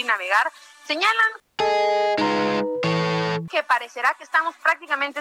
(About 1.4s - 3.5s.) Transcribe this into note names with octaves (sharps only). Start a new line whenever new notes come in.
G#4 A4 D#5
G#3 D#4 F4 B4 A#5
E3 A4 C#5